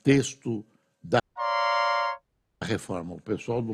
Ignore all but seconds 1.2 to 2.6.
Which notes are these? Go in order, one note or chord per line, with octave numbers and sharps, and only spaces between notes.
C#5 D5 F5 A#5 C6